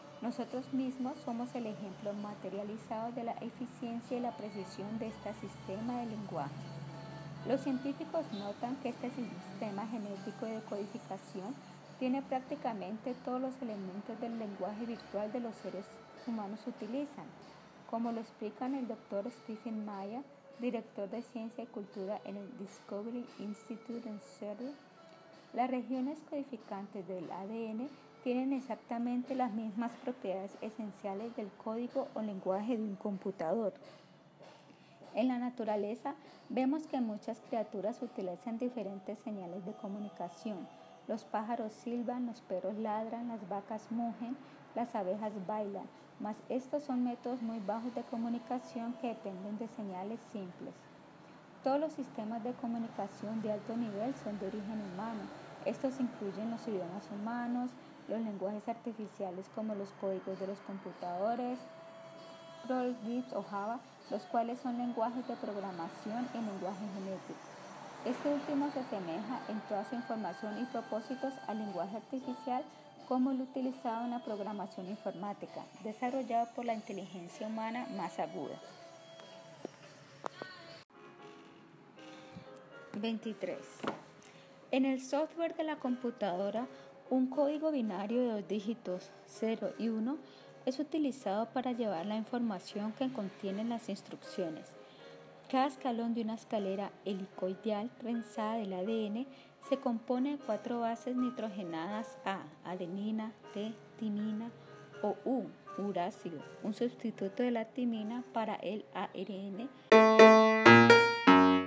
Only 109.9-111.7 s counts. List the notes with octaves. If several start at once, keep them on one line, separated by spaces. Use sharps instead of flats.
A3
A3
A#2
A#4
F#2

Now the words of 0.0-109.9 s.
Nosotros mismos somos el ejemplo materializado de la eficiencia y la precisión de este sistema de lenguaje. Los científicos notan que este sistema genético de codificación tiene prácticamente todos los elementos del lenguaje virtual de los seres humanos utilizan, como lo explican el doctor Stephen Maya, director de Ciencia y Cultura en el Discovery Institute en Seattle, las regiones codificantes del ADN tienen exactamente las mismas propiedades esenciales del código o lenguaje de un computador. En la naturaleza vemos que muchas criaturas utilizan diferentes señales de comunicación. Los pájaros silban, los perros ladran, las vacas mugen, las abejas bailan, mas estos son métodos muy bajos de comunicación que dependen de señales simples. Todos los sistemas de comunicación de alto nivel son de origen humano. Estos incluyen los idiomas humanos, los lenguajes artificiales como los códigos de los computadores, Perl, Gibbs o Java, los cuales son lenguajes de programación y lenguaje genético. Este último se asemeja en toda su información y propósitos al lenguaje artificial como el utilizado en la programación informática, desarrollado por la inteligencia humana más aguda. 23. En el software de la computadora, un código binario de dos dígitos 0 y 1 es utilizado para llevar la información que contienen las instrucciones. Cada escalón de una escalera helicoidal trenzada del ADN se compone de cuatro bases nitrogenadas A, adenina, T, timina o U, urácido, un sustituto de la timina para el ARN,